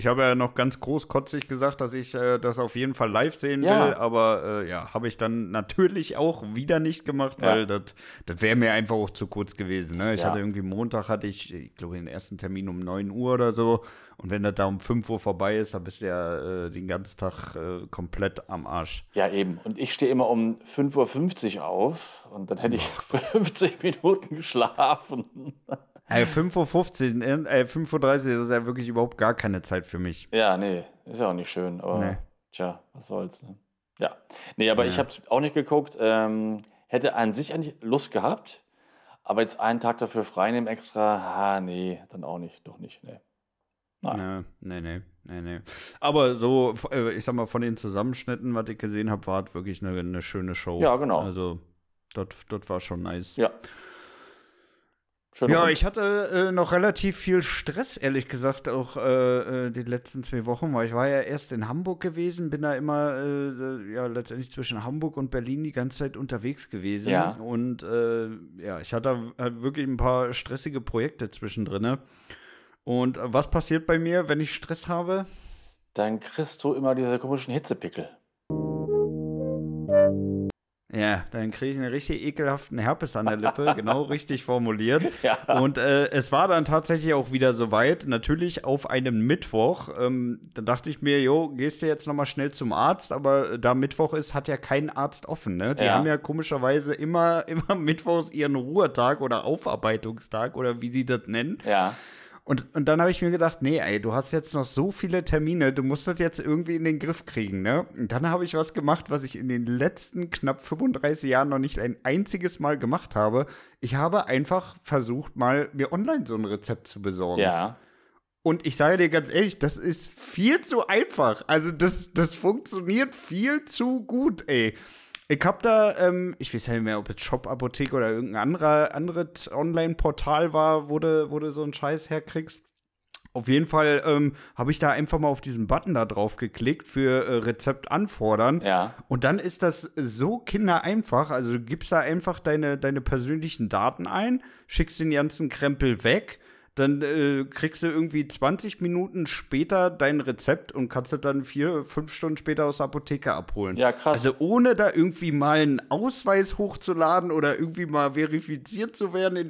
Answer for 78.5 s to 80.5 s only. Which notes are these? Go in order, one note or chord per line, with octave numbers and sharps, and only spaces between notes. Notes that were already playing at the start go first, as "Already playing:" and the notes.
Already playing: D2 C3 D#3
D#2 D#3 G#4
C5
G2 D3 D5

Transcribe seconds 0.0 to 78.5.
Ich habe ja noch ganz großkotzig gesagt, dass ich äh, das auf jeden Fall live sehen Ja. will, aber äh, ja, habe ich dann natürlich auch wieder nicht gemacht, Ja. weil das das wäre mir einfach auch zu kurz gewesen. Ne? Ich Ja. hatte irgendwie Montag hatte ich, ich glaube, den ersten Termin um 9 Uhr oder so. Und wenn das da um 5 Uhr vorbei ist, dann bist du ja äh, den ganzen Tag äh, komplett am Arsch. Ja, eben. Und ich stehe immer um 5.50 Uhr auf und dann hätte ich 50 Minuten geschlafen. Ey, 5.15 Uhr, äh, 5.30 Uhr, das ist ja wirklich überhaupt gar keine Zeit für mich. Ja, nee, ist ja auch nicht schön, aber Nee. tja, was soll's, ne? Ja. Nee, aber ich Ja. habe auch nicht geguckt. Ähm, hätte an sich eigentlich Lust gehabt, aber jetzt einen Tag dafür freinehmen extra, ah, nee, dann auch nicht, doch nicht, nee. Nein. Nee, nee, nee, nee. Aber so, äh, ich sag mal, von den Zusammenschnitten, was ich gesehen habe, war es wirklich eine, eine schöne Show. Ja, genau. Also, das war schon nice. Ja. Ja, ich hatte äh, noch relativ viel Stress, ehrlich gesagt, auch äh, äh, die letzten zwei Wochen, weil ich war ja erst in Hamburg gewesen, bin da immer äh, äh, ja letztendlich zwischen Hamburg und Berlin die ganze Zeit unterwegs gewesen. Ja. Und äh, ja, ich hatte halt wirklich ein paar stressige Projekte zwischendrin. ne? Und was passiert bei mir, wenn ich Stress habe? Dann kriegst du immer diese komischen Hitzepickel.